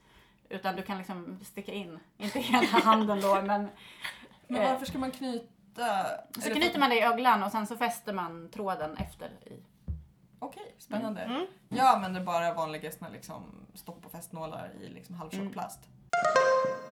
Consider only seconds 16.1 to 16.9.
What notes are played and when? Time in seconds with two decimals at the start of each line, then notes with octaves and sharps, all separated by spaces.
16.13 F5
16.25 D#5
16.36 C5